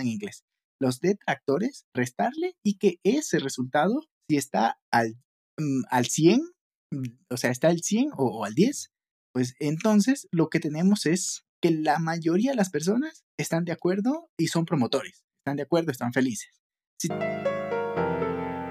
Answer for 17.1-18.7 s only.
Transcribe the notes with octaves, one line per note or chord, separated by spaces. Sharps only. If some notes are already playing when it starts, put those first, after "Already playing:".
Already playing: G#2 D#3 F#3 F5
E5
C#5
A#4
F2 C3 E3 A#4
A4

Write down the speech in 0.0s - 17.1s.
en inglés, los detractores, restarle y que ese resultado, si está al, mm, al 100, o sea, está al 100 o, al 10, pues entonces lo que tenemos es que la mayoría de las personas están de acuerdo y son promotores, están de acuerdo, están felices. Si